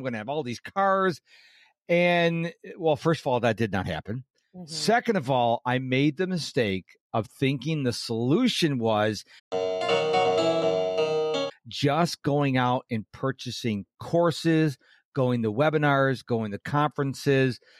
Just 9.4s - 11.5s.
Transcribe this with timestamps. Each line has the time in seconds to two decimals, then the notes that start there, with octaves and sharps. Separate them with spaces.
9.52 F#2
9.81 F4
9.89 D#3 F#3 F#4
10.13 F#3 F#4
10.25 F#2
10.38 E3 E4
10.62 F#2
10.98 D#3
11.34 C#4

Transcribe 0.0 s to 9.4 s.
I'm going to have all these cars. And well, first of all, that did not happen. Mm-hmm. Second of all, I made the mistake of thinking the solution was